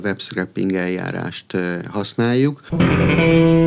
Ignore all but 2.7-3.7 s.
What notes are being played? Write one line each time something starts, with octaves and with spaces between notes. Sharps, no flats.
E3
F2 C3 F3
D3
E3
D3
E3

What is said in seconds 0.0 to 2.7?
webscraping eljárást e, használjuk.